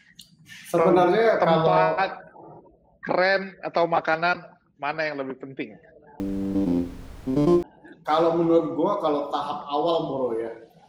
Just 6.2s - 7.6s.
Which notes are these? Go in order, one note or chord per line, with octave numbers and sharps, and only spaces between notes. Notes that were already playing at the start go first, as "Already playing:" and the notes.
Already playing: G2
G2
F2
C3
D3
F3